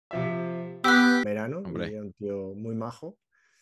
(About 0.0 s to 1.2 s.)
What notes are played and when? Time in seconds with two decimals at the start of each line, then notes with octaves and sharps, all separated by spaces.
0.11 C3 F3 E5
0.84 B3 G4 E6 F#6 B6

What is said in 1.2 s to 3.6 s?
verano, era un tío muy majo,